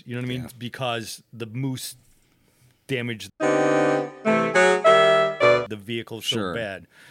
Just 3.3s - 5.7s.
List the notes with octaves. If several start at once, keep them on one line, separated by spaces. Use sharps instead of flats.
D3 B3 C4 D#4 G4
C3 E3 A3
F#3 G#4
D#3 G3 E5
D2 B2 D5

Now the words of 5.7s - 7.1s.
the vehicle so Sure. bad,